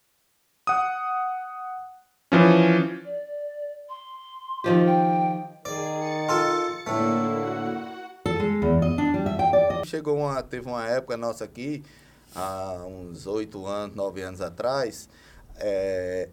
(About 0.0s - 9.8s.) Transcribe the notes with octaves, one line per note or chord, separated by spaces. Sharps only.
F#5 D#6
E3 F3 C#4
D5
C6
D#3 F3 G4
G5
D#3 G#4 D5
A6 C#7
F4 A4 A5
A2 D3 A3 A#3 E4
F#4 F#5
A4
G#3
E2
D#5
D4
G3
E5
G5
D5
D#5